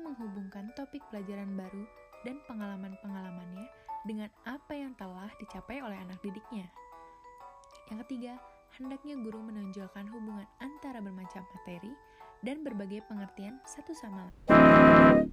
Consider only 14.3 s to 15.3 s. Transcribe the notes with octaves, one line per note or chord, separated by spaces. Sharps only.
D1 E3 C4 D#5